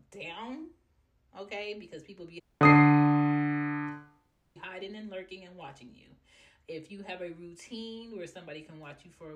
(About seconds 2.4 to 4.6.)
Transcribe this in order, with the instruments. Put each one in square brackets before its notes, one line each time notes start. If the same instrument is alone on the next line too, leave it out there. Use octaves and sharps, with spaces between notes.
[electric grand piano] D3 D#6 C7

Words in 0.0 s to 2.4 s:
down. Okay? Because people be